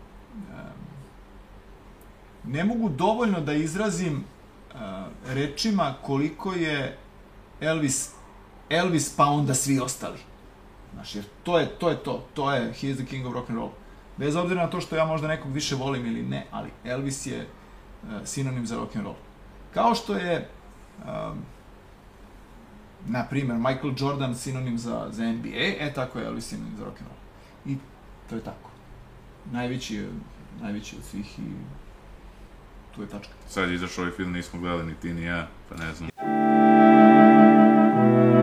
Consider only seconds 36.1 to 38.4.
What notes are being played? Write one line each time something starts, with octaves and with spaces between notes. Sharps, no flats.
D3 A3 E4 G4
B2 A3 E4